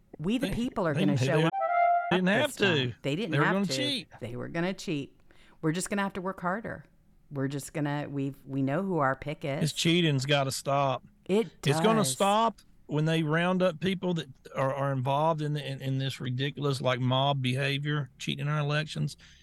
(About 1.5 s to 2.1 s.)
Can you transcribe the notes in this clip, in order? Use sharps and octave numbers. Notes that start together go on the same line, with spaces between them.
G5
E5
F5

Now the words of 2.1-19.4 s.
didn't have this time. to. They didn't They were have gonna to. cheat. They were going to cheat. We're just going to have to work harder. We're just gonna we've we know who our pick is. This cheating's got to stop. It does. It's going to stop when they round up people that are, are involved in, the, in in this ridiculous like mob behavior, cheating in our elections,